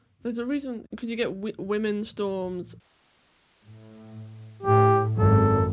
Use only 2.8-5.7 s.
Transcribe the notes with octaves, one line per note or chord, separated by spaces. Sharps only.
A2
A2 G4
G#1 F#2 A4